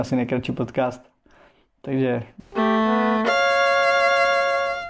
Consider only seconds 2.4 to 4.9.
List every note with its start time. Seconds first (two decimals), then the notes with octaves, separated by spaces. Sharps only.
2.55 A3 G4
2.86 B3
3.26 C#5 F5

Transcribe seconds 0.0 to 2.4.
asi nejkratší podcast. Takže